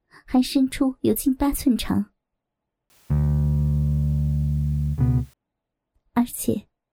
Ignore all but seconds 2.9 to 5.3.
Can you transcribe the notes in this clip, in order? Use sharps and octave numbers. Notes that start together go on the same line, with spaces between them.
D2
C#2 B2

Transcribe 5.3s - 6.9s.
而且